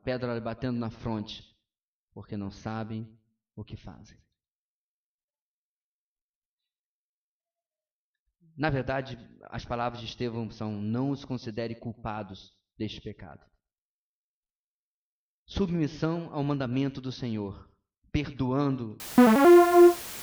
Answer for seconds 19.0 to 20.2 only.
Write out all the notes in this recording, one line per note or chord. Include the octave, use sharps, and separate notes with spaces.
B3
A3
C#4
F4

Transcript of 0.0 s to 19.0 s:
pedra batendo na fronte porque não sabem o que fazem. Na verdade, as palavras de Estevão são: não os considere culpados deste pecado. Submissão ao mandamento do Senhor, perdoando